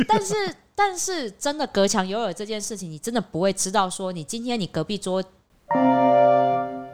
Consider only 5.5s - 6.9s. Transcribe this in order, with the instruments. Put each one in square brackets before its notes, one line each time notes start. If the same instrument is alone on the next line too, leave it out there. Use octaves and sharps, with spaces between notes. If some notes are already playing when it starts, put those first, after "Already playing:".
[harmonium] C3 D5 F5 [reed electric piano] C4 A#5